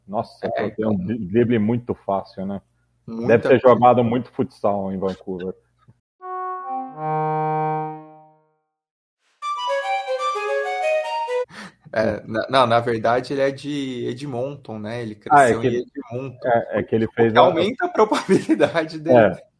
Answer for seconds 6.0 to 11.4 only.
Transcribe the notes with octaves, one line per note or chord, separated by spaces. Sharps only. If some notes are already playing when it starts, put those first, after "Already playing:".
F#4
C4
D#3
D6
B5
C#5
G5
C5
D6
G#4
C#5
F#5
D#5
A#5
B4